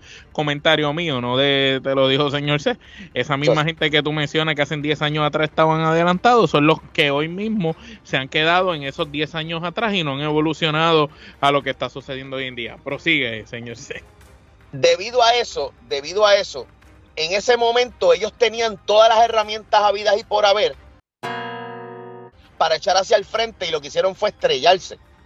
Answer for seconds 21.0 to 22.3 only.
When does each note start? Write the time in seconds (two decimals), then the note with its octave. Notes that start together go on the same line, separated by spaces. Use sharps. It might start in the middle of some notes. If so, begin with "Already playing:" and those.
21.23 B2 F#3 A#3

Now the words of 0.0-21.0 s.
es comentario mío, no de, te lo dijo señor C, esa misma gente que tú mencionas que hace 10 años atrás estaban adelantados, son los que hoy mismo se han quedado en esos 10 años atrás y no han evolucionado a lo que está sucediendo hoy en día. Prosigue, señor C. Debido a eso, debido a eso, en ese momento ellos tenían todas las herramientas habidas y por haber